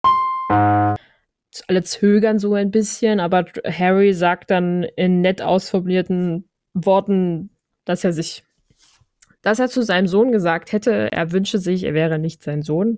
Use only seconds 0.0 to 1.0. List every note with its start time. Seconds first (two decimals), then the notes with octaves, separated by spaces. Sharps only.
0.04 C6
0.50 G#2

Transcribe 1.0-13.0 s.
Alle zögern so ein bisschen, aber Harry sagt dann in nett ausformulierten Worten, dass er sich, dass er zu seinem Sohn gesagt hätte, er wünsche sich, er wäre nicht sein Sohn.